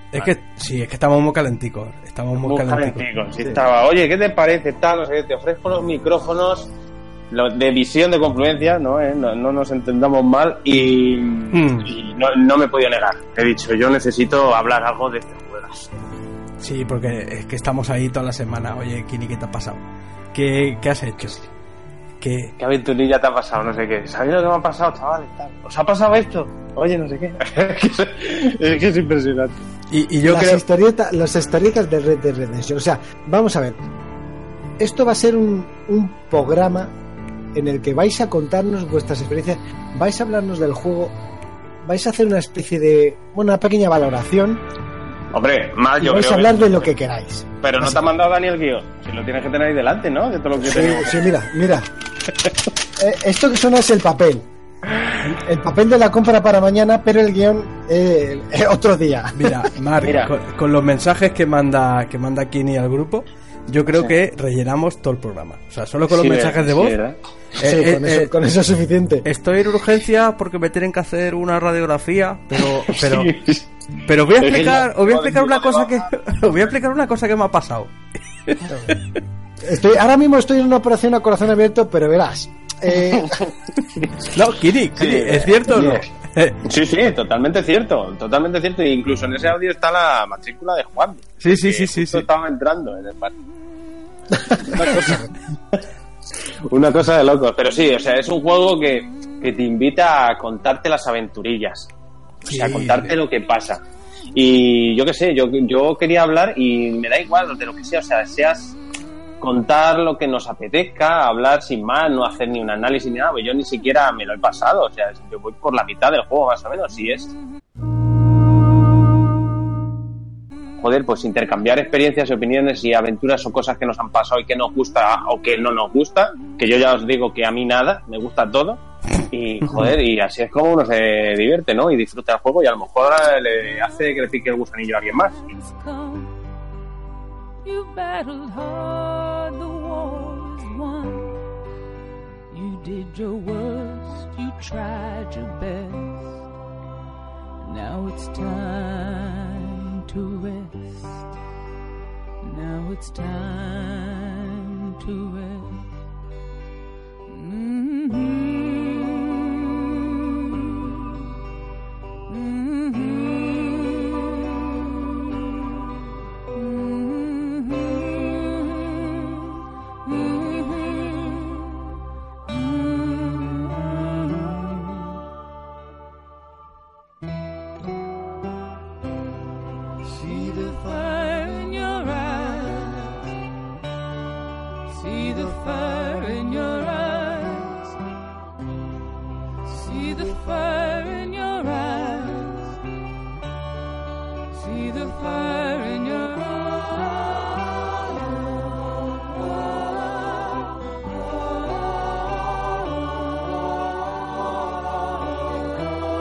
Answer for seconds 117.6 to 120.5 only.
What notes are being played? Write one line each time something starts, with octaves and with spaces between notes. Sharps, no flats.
A#1 D#4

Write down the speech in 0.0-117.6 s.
Es que, sí, es que estamos muy calenticos. Estamos muy, Muy calenticos. sí, estaba, oye, ¿qué te parece? Tal, no sé te ofrezco los micrófonos lo- de visión de confluencia, ¿no? ¿Eh? No, no nos entendamos mal y, Hmm. y no, no me he podido negar. He dicho, yo necesito hablar algo de este juego. Sí, porque es que estamos ahí toda la semana. Oye, Kini, ¿qué te ha pasado? ¿Qué, qué has hecho? ¿Qué? ¿Qué aventurilla te ha pasado? No sé qué. ¿Sabéis lo que me ha pasado, chavales? ¿Os ha pasado esto? Oye, no sé qué. es que es impresionante. Y, y yo las, creo... historietas, las historietas de Red Dead Redemption. O sea, vamos a ver. Esto va a ser un, un programa en el que vais a contarnos vuestras experiencias, vais a hablarnos del juego, vais a hacer una especie de, bueno, una pequeña valoración Hombre, más yo vais a creo hablar que- de lo que queráis. Pero no te ha mandado Daniel guion. Si lo tienes que tener ahí delante, ¿no? De todo lo que Sí, tenemos. sí, mira, mira. Eh, esto que suena es el papel. El papel de la compra para mañana, pero el guion eh, eh, otro día. Mira, Marc, Mira. Con, con los mensajes que manda que manda Kini al grupo, yo creo que rellenamos todo el programa. O sea, solo con los Sí, mensajes de sí, voz. eh, Sí, eh, con, eso, eh, con eso es suficiente. Estoy en urgencia porque me tienen que hacer una radiografía, pero pero Sí. Pero voy a explicar, os voy a explicar una cosa que os voy a explicar una cosa que me ha pasado. Estoy, ahora mismo estoy en una operación a corazón abierto, pero verás. eh, No, Kini, Kini, Sí, ¿es cierto o no? Eh, Sí, sí, totalmente cierto, totalmente cierto. E incluso en ese audio está la matrícula de Juan. Sí, sí, sí, sí, sí. Estaba entrando en el. Una cosa, una cosa de locos. Pero sí, o sea, es un juego que, que te invita a contarte las aventurillas. O sea, Sí. contarte lo que pasa. Y yo qué sé, yo, yo quería hablar y me da igual de lo que sea, o sea, seas contar lo que nos apetezca, hablar sin más, no hacer ni un análisis ni nada, pues yo ni siquiera me lo he pasado, o sea, yo voy por la mitad del juego más o menos, y es,